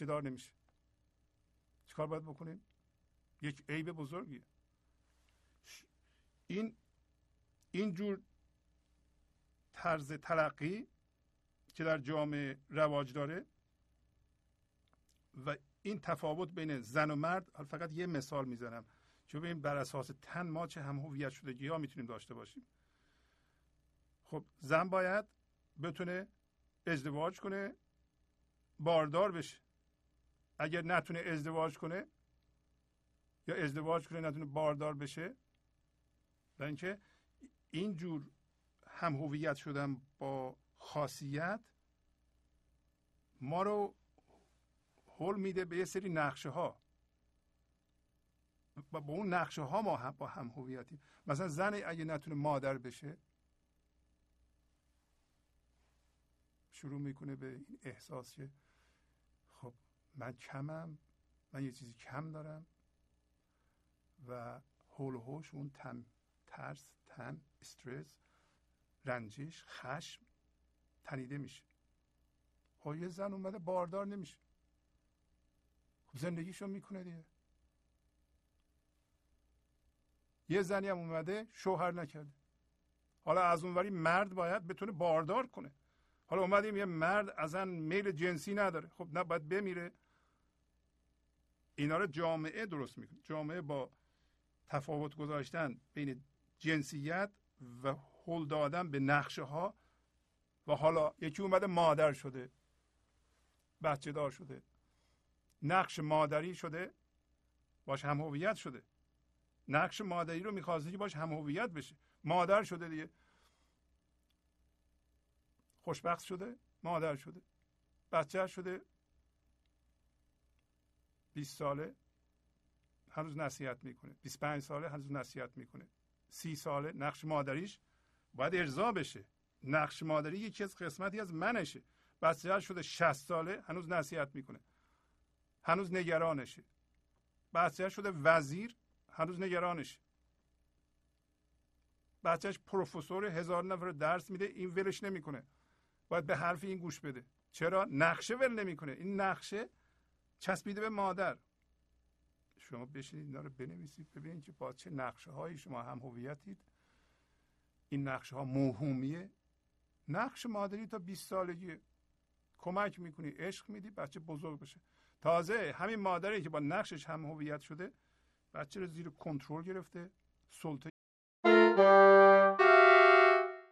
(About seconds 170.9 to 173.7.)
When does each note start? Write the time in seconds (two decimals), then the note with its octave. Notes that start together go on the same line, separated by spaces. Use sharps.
171.45 A3 F4 A#4
171.77 G3 G4
172.59 F#4 G4 E5 F5